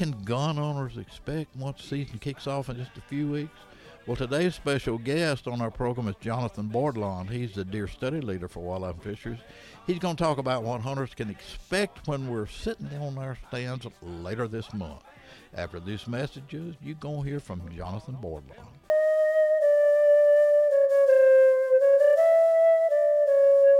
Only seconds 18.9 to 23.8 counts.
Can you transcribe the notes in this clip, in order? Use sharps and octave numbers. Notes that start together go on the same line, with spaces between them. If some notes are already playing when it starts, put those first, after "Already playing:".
Already playing: D#5
D5
C#5
C#5
C5
C#5
D5
E5
D5
C#5